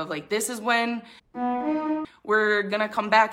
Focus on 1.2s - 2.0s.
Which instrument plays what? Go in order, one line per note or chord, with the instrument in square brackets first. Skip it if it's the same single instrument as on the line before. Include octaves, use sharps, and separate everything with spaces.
[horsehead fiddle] B3
D#4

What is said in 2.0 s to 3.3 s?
we're gonna come back